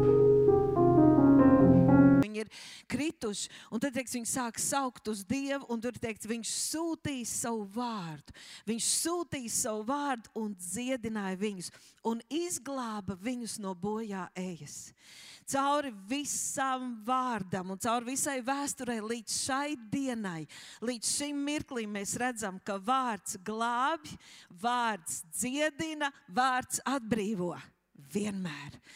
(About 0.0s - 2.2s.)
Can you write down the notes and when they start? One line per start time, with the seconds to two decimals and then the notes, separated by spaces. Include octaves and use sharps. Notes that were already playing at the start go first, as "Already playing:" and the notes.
Already playing: C3 D#3 G#4
0.08 A#4
0.20 G#4
0.47 G4
0.76 C3 D#3 F4
0.97 D#4
1.18 C#4
1.39 C4
1.60 C3 F3 C4
1.88 C#4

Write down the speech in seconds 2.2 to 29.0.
viņi ir krituši. Un tad teiks, viņi sāk saukt uz Dievu, un tur teikts, viņš sūtīs savu vārdu. Viņš sūtīs savu vārdu un dziedināja viņus, un izglāba viņus no bojā ejas. Cauri visam vārdam un cauri visai vēsturei līdz šai dienai, līdz šim mirklim mēs redzam, ka vārds glābj, vārds dziedina, vārds atbrīvo. Vienmēr.